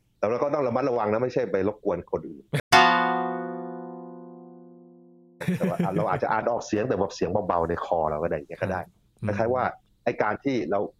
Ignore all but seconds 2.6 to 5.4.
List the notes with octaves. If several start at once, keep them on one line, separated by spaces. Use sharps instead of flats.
F3 B3 F#4 F5 F#5